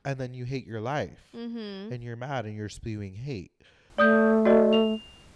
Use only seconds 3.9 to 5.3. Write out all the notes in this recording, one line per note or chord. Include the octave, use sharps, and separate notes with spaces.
A3 D5 D#6 G6
F#4 D5 D#5
F7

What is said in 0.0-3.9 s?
And then you hate your life, Mm-hmm. and you're mad, and you're spewing hate.